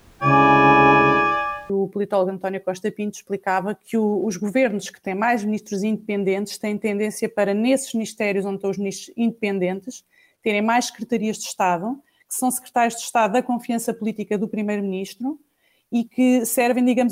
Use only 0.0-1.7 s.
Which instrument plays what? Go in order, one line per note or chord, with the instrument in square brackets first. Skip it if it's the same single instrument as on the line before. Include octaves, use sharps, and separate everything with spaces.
[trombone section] D2 G#3 E4 [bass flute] C#3 [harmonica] D5 G#5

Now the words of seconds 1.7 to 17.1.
o politólogo António Costa Pinto explicava que o, os governos que têm mais ministros independentes têm tendência para, nesses ministérios onde estão os ministros independentes, terem mais secretarias de Estado, que são secretários de Estado da confiança política do primeiro-ministro, e que servem, digamos